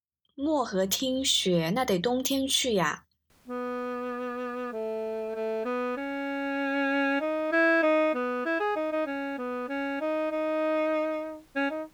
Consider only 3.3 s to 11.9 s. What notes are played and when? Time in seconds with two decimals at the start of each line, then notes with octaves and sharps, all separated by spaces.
3.48 B3
4.72 A3
5.35 A3
5.65 B3
5.97 C#4
7.21 D#4
7.52 E4
7.83 D#4
8.14 B3
8.45 E4
8.60 G#4
8.76 D#4
8.92 D#4
9.06 C#4
9.38 B3
9.69 C#4
10.01 D#4
10.31 D#4
11.56 C#4
11.70 D#4